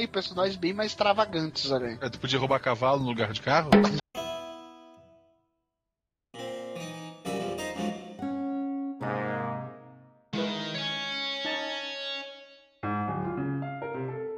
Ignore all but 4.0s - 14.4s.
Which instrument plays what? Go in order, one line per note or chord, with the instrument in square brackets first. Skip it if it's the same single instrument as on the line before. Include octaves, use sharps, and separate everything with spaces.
[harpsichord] B3 E4
A#2 C4
E3 D#4
A#1 D#2 C#3 G3 F#4 E5
E2 F3 G3
D#4 A4 C5 D#5 A#5
C#2 G#2 F3 F#3 A3
[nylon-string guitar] C#4 F#5
[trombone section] G#2 A#3 [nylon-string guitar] C3 D#5
[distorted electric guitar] D#3 [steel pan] G#3 E4 B4
[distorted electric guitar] C#5 G#5
[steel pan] D#4 A5
[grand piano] G#2
D1
F4
C#3
F5
A#4
C3
A4